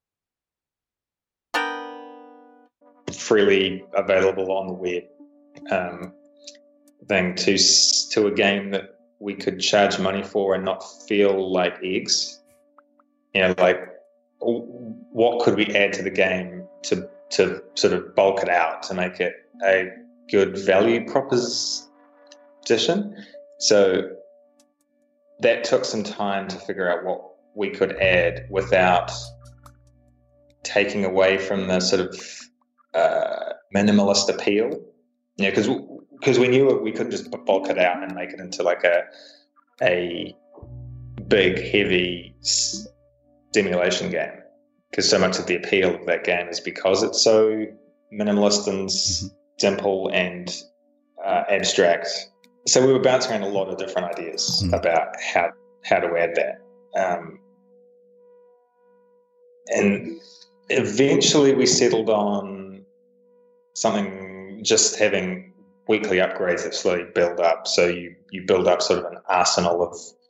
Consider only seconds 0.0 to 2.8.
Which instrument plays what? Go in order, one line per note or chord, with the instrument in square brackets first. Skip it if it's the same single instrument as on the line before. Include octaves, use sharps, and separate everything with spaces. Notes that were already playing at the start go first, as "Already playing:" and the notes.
[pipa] B3 D4 A#4 G5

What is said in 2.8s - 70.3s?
freely available on the web um, thing, to to a game that we could charge money for and not feel like eggs. You know, like what could we add to the game to to sort of bulk it out to make it a good value proposition? So that took some time to figure out what we could add without taking away from the sort of uh, minimalist appeal. You know, because because we knew we couldn't just bulk it out and make it into like a a big, heavy simulation game. Because so much of the appeal of that game is because it's so minimalist and mm-hmm. simple and uh, abstract so we were bouncing around a lot of different ideas mm. about how how to add that. Um, and eventually we settled on something just having weekly upgrades that slowly build up. So you, you build up sort of an arsenal of